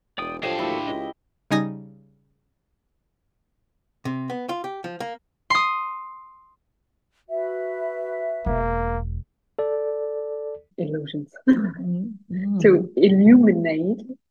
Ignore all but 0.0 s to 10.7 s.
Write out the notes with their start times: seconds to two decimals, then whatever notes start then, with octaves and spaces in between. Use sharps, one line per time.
0.18 E1 D5 G5 D#6
0.43 D3 F3 D4 G4 C5 C#5 D#5 F5
0.59 D#2 E4 F#4 A4
0.87 C#2 D#5
1.51 C#3 G3 D#4 G#5 D#6 A#6
4.05 C3
4.30 B3
4.49 F4
4.64 G4
4.84 F3
5.00 A#3
5.50 C6 D#6
7.29 F#4 B4 E5
8.46 E1 A#3
9.59 A4 D5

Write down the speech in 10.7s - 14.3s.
illusions, mm-hmm. to illuminate